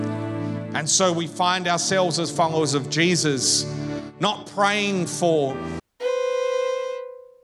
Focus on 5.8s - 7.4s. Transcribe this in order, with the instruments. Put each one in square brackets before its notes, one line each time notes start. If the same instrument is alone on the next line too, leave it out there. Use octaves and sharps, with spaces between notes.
[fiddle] B4 C5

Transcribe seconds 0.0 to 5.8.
And so we find ourselves as followers of Jesus not praying for